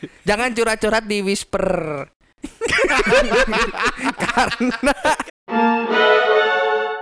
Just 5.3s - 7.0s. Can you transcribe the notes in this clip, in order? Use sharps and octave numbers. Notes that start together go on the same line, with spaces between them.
A#3 A5
A4 B4 D#5 E5 F#5
A4 C#5 F#5 A5